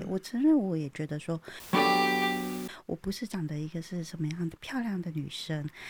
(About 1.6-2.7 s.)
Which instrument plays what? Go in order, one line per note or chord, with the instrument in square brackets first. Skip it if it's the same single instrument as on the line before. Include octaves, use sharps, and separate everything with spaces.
[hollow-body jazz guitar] F#3 B3 D4 A4 D5 [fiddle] G4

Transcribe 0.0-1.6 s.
我承认，我也觉得说